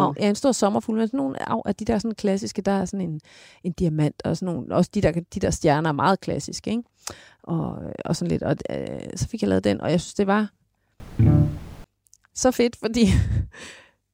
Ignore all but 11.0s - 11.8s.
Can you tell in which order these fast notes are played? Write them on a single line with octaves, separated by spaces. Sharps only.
A2 E2 D3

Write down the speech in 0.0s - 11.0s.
au. Ja, en stor sommerfugl. Men sådan nogle af, af de der sådan klassiske, der er sådan en, en diamant, og sådan nogle, også de der, de der stjerner er meget klassiske, ikke? Og, og sådan lidt. Og øh, så fik jeg lavet den, og jeg synes, det var